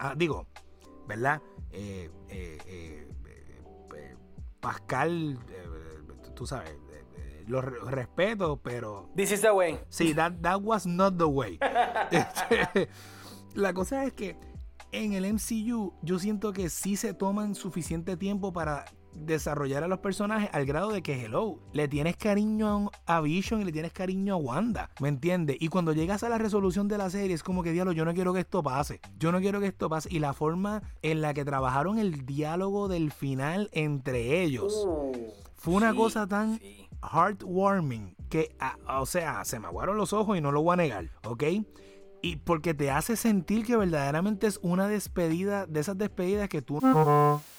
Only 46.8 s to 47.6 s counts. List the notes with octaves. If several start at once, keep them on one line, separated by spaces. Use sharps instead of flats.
C4
D#3
D3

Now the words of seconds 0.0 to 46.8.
Ah, digo, ¿verdad? Eh, eh, eh, Pascal, tú sabes, lo re- respeto, pero This is the way. Sí, that, that was not the way. Este, la cosa es que en el MCU yo siento que sí se toman suficiente tiempo para desarrollar a los personajes al grado de que, hello, le tienes cariño a, Vision y le tienes cariño a Wanda, ¿me entiendes? Y cuando llegas a la resolución de la serie es como que, diablo, yo no quiero que esto pase, yo no quiero que esto pase. Y la forma en la que trabajaron el diálogo del final entre ellos. Uh, Fue una sí, cosa tan heartwarming que, ah, o sea, se me aguaron los ojos y no lo voy a negar, ¿ok? Y porque te hace sentir que verdaderamente es una despedida, de esas despedidas que tú